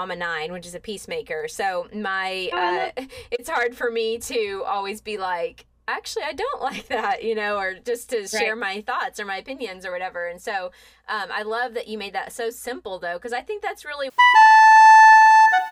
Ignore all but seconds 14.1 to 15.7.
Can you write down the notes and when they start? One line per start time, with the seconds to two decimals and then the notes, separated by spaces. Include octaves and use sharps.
14.19 B5
14.35 A5
15.53 F#5